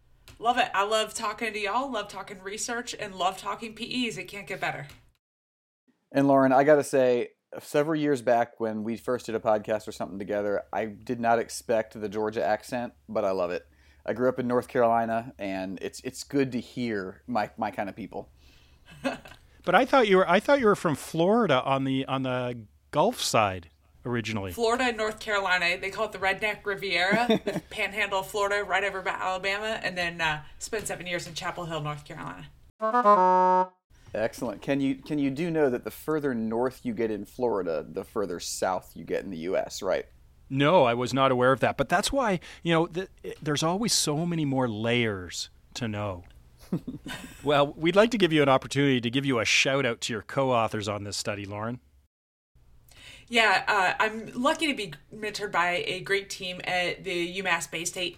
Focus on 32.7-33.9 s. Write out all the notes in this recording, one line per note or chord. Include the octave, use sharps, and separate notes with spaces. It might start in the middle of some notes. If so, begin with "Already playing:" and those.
A3
B3
G#3
F#3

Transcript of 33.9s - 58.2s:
Excellent. Can you can you do know that the further north you get in Florida, the further south you get in the U.S. Right? No, I was not aware of that. But that's why, you know, th- there's always so many more layers to know. well, we'd like to give you an opportunity to give you a shout out to your co authors on this study, Lauren. Yeah, uh, I'm lucky to be mentored by a great team at the UMass Baystate